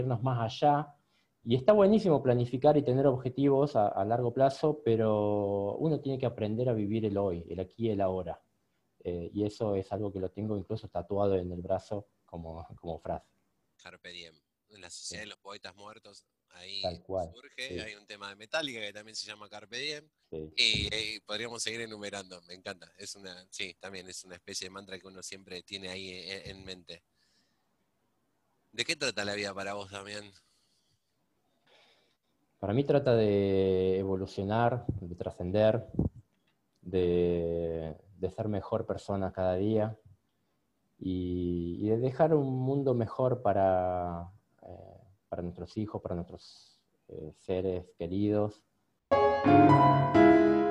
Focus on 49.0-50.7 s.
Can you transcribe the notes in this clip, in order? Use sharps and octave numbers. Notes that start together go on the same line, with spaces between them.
G#4 C#5
G#2 D3 F4
F#1 B5
G#3 E4 F4